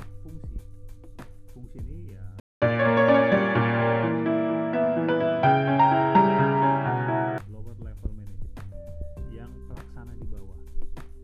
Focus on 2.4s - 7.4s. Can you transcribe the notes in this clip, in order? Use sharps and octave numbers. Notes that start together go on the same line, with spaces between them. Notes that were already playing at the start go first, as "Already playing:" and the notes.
A#2 D5
C#5
A#3
C#5
C#4 D5
C#5
G3 D5
A#2
A#3
E3
E4
E3
B3 E5
E3
B4
E4
C#3 G5
C#4
A#5
E4
G3 A#5
C#3
C#4
B2
E4